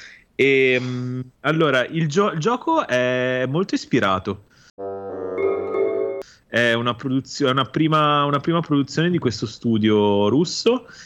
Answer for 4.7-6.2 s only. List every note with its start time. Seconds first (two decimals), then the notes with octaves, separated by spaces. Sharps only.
4.78 G2
5.10 F#2
5.38 G4
5.42 G2 A4
5.67 A4
5.74 A2 G4